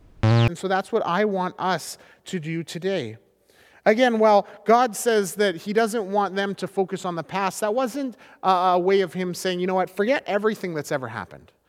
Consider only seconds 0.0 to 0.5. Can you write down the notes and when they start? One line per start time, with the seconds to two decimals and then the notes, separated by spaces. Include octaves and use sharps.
0.23 A2
0.31 A#2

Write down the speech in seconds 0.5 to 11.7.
And so that's what I want us to do today. Again, while God says that He doesn't want them to focus on the past, that wasn't a way of Him saying, you know what, forget everything that's ever happened.